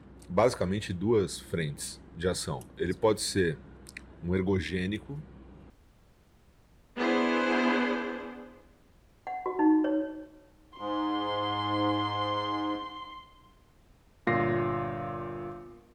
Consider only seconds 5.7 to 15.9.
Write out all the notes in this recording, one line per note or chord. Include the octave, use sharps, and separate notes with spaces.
B3 D4 E4 G#4 C5
F#5
F#4
D#4
C#5
G#2 C6
G1 A#2 F4 A#6 C7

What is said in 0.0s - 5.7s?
basicamente duas frentes de ação. Ele pode ser um ergogênico,